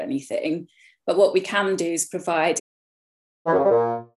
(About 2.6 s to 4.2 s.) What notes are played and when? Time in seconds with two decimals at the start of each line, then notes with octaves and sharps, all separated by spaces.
3.47 E3
3.53 F#2
3.59 C#3
3.65 G3
3.70 A#2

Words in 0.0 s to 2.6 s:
anything. But what we can do is provide